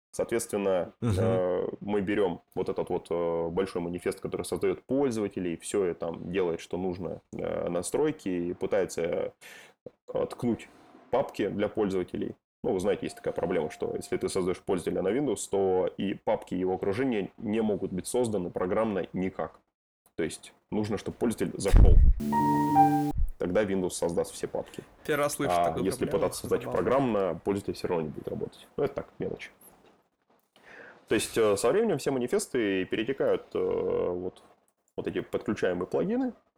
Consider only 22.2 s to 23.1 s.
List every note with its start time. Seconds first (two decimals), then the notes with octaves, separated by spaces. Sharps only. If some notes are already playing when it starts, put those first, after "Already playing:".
Already playing: D2
22.32 A#5
22.39 D3
22.54 A#5
22.69 D3
22.75 G5